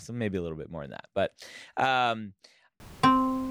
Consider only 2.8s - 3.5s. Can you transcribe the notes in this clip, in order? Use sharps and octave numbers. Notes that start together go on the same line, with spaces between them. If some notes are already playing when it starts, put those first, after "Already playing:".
C4